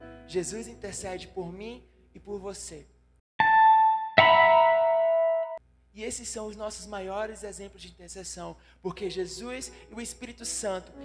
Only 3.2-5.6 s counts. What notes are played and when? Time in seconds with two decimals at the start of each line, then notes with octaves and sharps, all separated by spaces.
3.40 A5
4.18 E5 F#5 A#5 B5